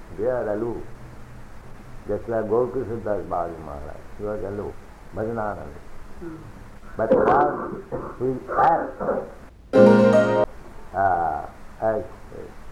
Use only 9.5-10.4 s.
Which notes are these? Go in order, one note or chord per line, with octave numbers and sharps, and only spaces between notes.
A#2 G#3 C4 C5
A#4
C5
D#5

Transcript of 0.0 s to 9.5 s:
they are aloof. Just like Das Babaji Maharaj, he was aloof, Bhajananand. But while he acts